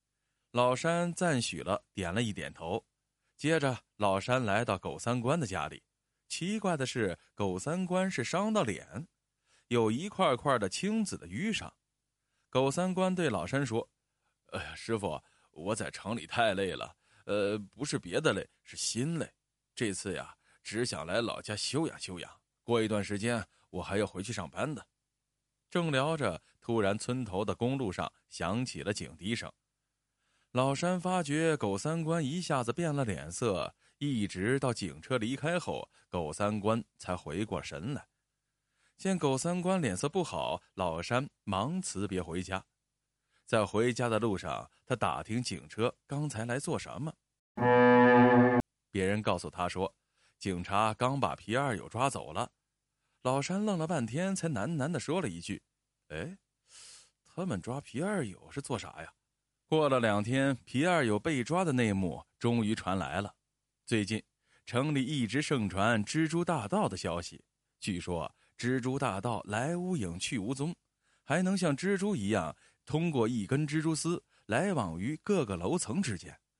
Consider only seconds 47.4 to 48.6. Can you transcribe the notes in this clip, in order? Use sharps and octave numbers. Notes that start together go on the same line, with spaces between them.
B2